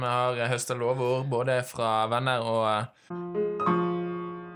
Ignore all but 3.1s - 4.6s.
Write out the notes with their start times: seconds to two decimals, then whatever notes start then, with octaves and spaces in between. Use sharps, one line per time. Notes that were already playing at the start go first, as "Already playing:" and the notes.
Already playing: F3
3.35 G#3
3.60 D#6
3.66 F3 C#6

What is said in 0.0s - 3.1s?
har høsta lovord både fra venner og eh,